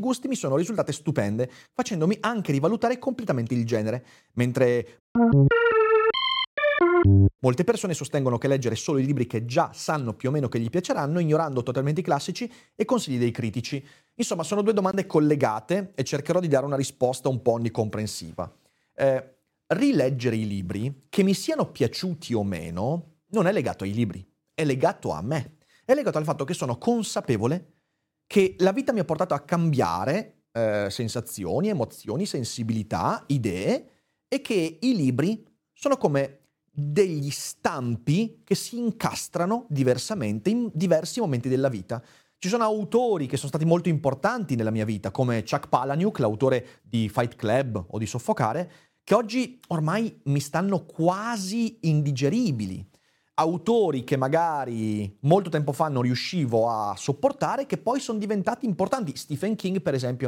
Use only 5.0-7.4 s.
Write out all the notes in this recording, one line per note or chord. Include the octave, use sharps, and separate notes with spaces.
A#3
C#3
A#4
A4
C6
D5
F4
G2